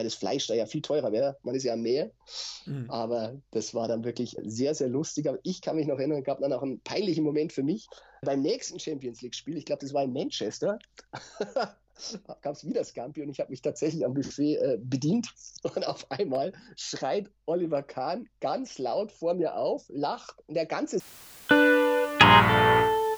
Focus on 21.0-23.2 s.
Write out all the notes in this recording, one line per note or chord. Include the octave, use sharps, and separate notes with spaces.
D4 B4
A#1 G2 G#4 A#5 C6
A4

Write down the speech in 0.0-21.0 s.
das Fleisch da ja viel teurer wäre. Man ist ja am Meer. Mhm. Aber das war dann wirklich sehr, sehr lustig. Aber ich kann mich noch erinnern, gab dann auch einen peinlichen Moment für mich. Beim nächsten Champions League-Spiel, ich glaube, das war in Manchester, gab es wieder Scampi und ich habe mich tatsächlich am Buffet äh, bedient. Und auf einmal schreit Oliver Kahn ganz laut vor mir auf, lacht und der ganze